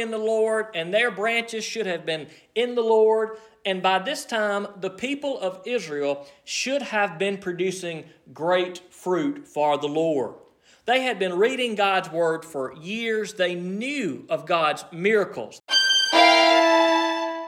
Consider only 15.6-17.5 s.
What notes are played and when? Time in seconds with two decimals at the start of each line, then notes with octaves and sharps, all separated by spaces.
15.71 G6
16.13 E4 A#4 F5 G5
16.51 A5